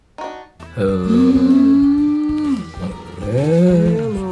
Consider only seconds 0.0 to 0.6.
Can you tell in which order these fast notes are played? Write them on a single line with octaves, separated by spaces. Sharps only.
D#4 F#4 D4